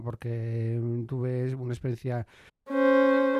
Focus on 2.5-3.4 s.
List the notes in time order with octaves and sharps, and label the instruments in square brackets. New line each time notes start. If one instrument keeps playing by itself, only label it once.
[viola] C#4 C5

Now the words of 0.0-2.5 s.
porque tuve una experiencia